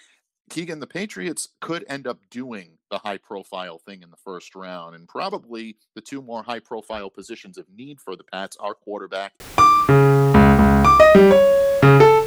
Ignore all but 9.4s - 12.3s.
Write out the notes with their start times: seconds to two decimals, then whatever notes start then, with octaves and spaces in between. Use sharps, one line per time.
9.58 D6
9.89 C#3
10.34 C#2
10.59 C#2
10.85 D6
11.00 D#5
11.15 G3
11.31 C#5
11.82 C#3
12.00 A4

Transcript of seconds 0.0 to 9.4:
Keagan, the Patriots could end up doing the high profile thing in the first round. And probably the two more high profile positions of need for the Pats are quarterback